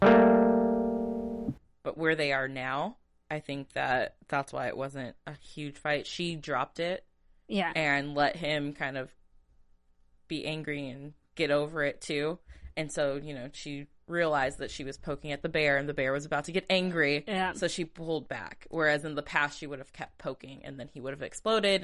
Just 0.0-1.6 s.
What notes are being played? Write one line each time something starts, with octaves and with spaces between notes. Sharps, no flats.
G3 A3 A#3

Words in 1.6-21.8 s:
But where they are now, I think that that's why it wasn't a huge fight. She dropped it yeah. and let him kind of be angry and get over it too. And so, you know, she realized that she was poking at the bear and the bear was about to get angry. Yeah. So she pulled back. Whereas in the past, she would have kept poking and then he would have exploded